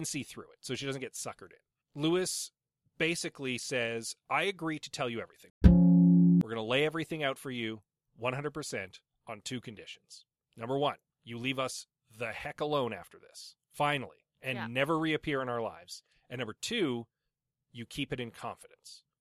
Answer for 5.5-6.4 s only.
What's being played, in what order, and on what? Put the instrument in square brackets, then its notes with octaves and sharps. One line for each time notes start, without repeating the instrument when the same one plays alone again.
[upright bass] F3 C#4